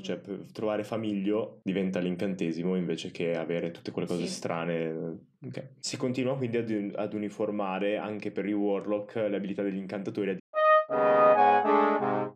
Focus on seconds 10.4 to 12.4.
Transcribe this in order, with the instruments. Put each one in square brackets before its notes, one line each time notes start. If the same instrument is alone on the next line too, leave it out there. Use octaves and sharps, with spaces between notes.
[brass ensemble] D#5
D#2 C#3 G#3 B3 D#5
G#2 B3 C#5 F#5 G#5
G#3 A3 D4 G#4
G#2 C3